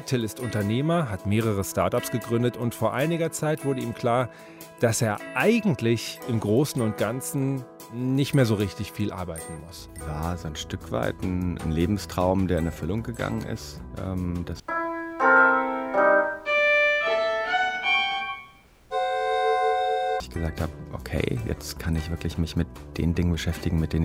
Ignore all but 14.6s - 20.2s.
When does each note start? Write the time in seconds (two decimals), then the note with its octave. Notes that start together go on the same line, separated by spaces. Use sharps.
14.68 E4
15.20 C4 A4 A#4
15.36 E5
15.94 G3 D#4
16.46 D5
17.03 A4 E5
17.46 F#5
17.83 G5 C#6
18.91 A4 C5 F#5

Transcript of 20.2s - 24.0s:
ich gesagt habe, okay, jetzt kann ich wirklich mich mit den Dingen beschäftigen, mit denen